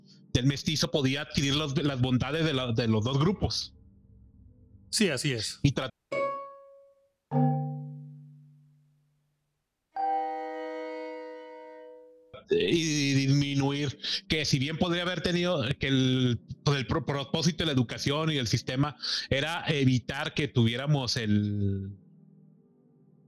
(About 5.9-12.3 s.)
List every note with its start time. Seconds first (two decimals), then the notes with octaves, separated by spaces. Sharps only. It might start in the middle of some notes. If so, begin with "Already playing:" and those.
6.12 C#5
7.31 D3 B3 C5 G5
9.96 D#4 B4 G5